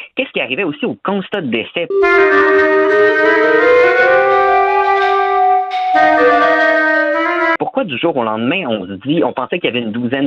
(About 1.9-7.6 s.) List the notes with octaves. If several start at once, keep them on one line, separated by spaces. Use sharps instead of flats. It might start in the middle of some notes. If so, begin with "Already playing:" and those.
Already playing: G4
F4
D#4
D4
D#4
D#4
E4
D#4 G#4
D#4 A4
E4 A4
D#4
A#4
F4 B4
F#4 B4
C5
G4
F#5
F5
G#5
G5
F5
F#5
F#5
D#4 F5
D4 B4
F5
D#4 E5
E5
D5
E4
F4
E4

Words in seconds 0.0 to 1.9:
Qu'est-ce qui arrivait aussi au constat de décès?